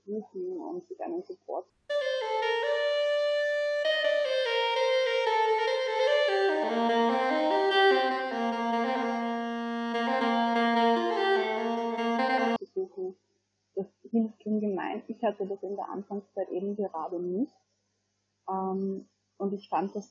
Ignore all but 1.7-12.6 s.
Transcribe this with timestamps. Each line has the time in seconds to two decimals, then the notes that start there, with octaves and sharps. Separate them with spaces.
1.90 D5
2.02 C5
2.22 A4
2.42 A#4
2.63 D5
3.85 D#5
4.04 D5
4.25 C5
4.46 A#4
4.76 C5
5.06 A#4
5.26 A4
5.48 A4
5.59 A#4
5.67 C5
5.87 A4
6.00 C5
6.07 D5
6.29 G4
6.49 D#4
6.64 A3
6.69 A#3
6.89 A#3
7.10 C4
7.31 D#4
7.51 G4
7.71 G4
7.92 C4
8.11 C4
8.32 A#3
8.52 A#3
8.73 A#3
8.85 C4
8.96 A#3
9.94 A#3
10.08 C4
10.21 A#3
10.55 A#3
10.76 A#3
10.96 F4
11.11 A4
11.17 G4
11.37 A3
11.57 A#3
11.77 A#3
11.92 A3
11.98 A#3
12.19 C4
12.29 C4
12.39 A#3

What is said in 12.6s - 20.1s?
zu suchen. Das hilft ungemein. Ich hatte das in der Anfangszeit eben gerade nicht. Ähm, und ich fand das